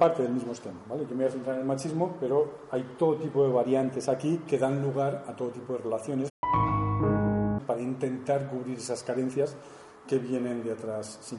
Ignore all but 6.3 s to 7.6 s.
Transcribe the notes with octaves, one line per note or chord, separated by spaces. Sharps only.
B5
G#1 C#6
D#3 G#3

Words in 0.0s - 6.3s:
parte del mismo esquema. ¿vale? Yo me voy a centrar en el machismo, pero hay todo tipo de variantes aquí que dan lugar a todo tipo de relaciones